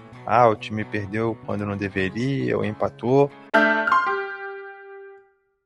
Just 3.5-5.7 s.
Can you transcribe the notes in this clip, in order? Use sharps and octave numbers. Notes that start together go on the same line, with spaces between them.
A3 D4 E5 F6 G6
C6 F6
G4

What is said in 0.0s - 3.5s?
ah, o time perdeu quando não deveria, ou empatou.